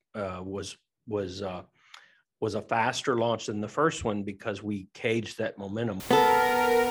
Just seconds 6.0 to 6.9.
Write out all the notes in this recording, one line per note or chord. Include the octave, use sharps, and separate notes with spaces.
B3 A4 A#4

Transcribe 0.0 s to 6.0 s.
uh, was was uh, was a faster launch than the first one because we caged that momentum.